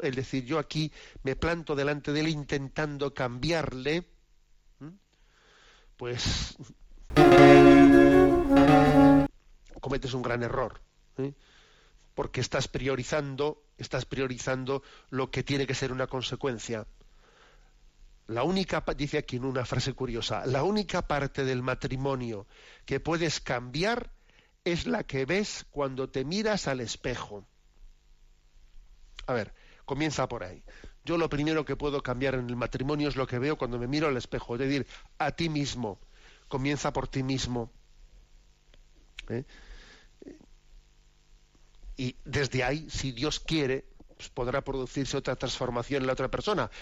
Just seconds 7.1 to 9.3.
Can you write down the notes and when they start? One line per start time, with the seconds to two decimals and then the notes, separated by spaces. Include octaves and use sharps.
7.17 D3 F4
7.24 C#3
7.32 C3
7.38 C#3
7.91 F4
8.11 F#4
8.29 F4
8.44 D4
8.48 C#4
8.56 C#3
8.68 D3 C#4
8.85 C4
8.93 C#4